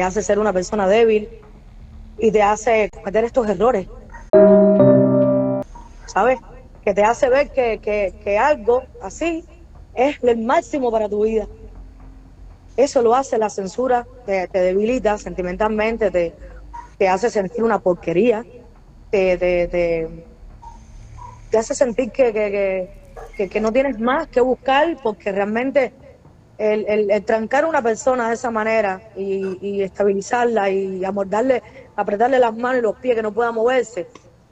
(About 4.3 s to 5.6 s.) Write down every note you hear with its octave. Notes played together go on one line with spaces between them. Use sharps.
G3 D#5
C3 D5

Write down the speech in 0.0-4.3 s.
hace ser una persona débil y te hace cometer estos errores,